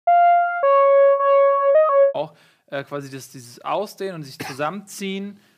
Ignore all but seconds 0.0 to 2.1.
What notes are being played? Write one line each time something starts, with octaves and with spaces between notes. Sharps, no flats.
F5
C#5
C#5
D#5
C#5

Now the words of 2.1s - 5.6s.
auch. Äh, quasi das, dieses Ausdehnen und sich zusammenziehen